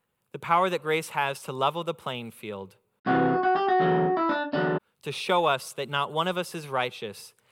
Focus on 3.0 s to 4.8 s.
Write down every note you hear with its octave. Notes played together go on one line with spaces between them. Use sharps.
C2 C3 E3 F#4
F#4
G4
F#4
E2 D3 F#3
E4
D4
E2 D3 F#3 D4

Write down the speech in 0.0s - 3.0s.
the power that grace has to level the playing field,